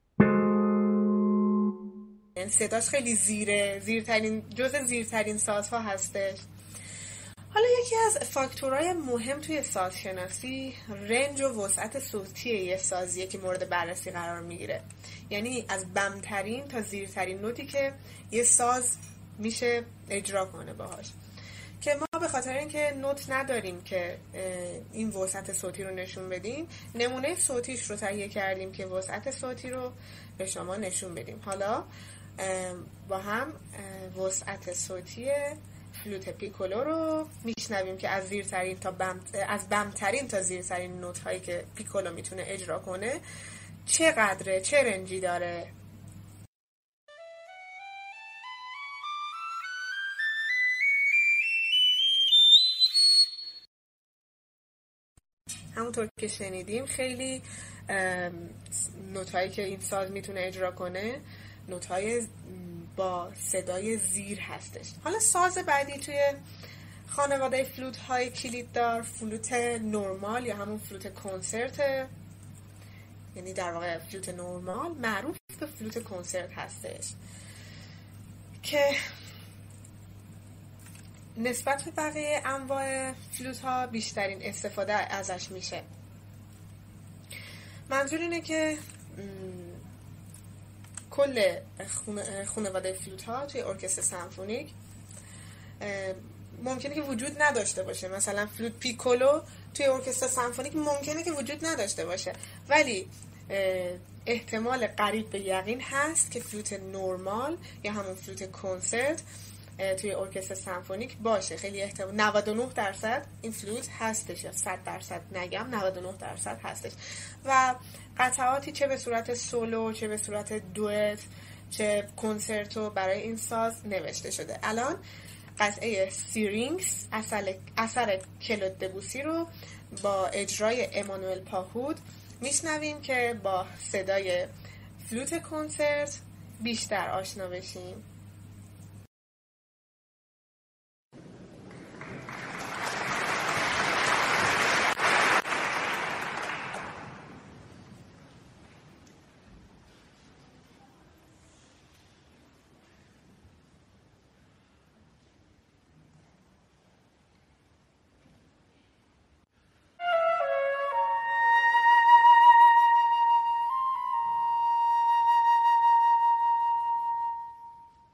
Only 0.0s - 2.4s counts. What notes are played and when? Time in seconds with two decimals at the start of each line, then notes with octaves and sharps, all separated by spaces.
0.20 G#3 F#4 A4 C5 D#5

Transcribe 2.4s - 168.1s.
یعنی صداش خیلی زیره زیرترین جز زیرترین سازها هستش. حالا یکی از فاکتورهای مهم توی سازشناسی رنج و وسعت صوتی یه سازیه که مورد بررسی قرار می‌گیره. یعنی از بمترین تا زیرترین نوتی که یه ساز میشه اجرا کنه باهاش. خاطر اینکه نوت نداریم که این وسعت صوتی رو نشون بدیم. نمونه صوتیش رو تهیه کردیم که وسعت صوتی رو به شما نشون بدیم. حالا با هم وسعت صوتی فلوت پیکولو رو میشنویم که از زیرترین تا بم از بمترین تا زیرترین نوت هایی که پیکولو می‌تونه اجرا کنه چقدره چه رنجی داره؟ همونطور که شنیدیم خیلی نوتایی که این ساز می‌تونه اجرا کنه نوتهای با صدای زیر هستش. حالا ساز بعدی توی خانواده فلوت های کلید دار فلوت نرمال یا همون فلوت کنسرت یعنی در واقع فلوت نرمال معروف به فلوت کنسرت هستش که نسبت به بقیه انواع فلوت ها بیشترین استفاده ازش میشه. منظور اینه که کل خانواده فلوت ها توی ارکستر سمفونیک ممکنه که وجود نداشته باشه. مثلا فلوت پیکولو توی ارکستر سمفونیک ممکنه که وجود نداشته باشه. ولی احتمال قریب به یقین هست که فلوت نرمال یا همون فلوت کنسرت توی ارکستر سمفونیک باشه. خیلی احتمال 99 درصد این فلوت هستش. یا 100 درصد نگم 99 درصد هستش. و قطعاتی چه به صورت سولو چه به صورت دوئت چه کنسرتو برای این ساز نوشته شده. الان قطعه سیرینگز اثر, اثر کلود دبوسی رو با اجرای امانوئل پاهود میشنویم که با صدای فلوت کنسرت بیشتر آشنا بشیم.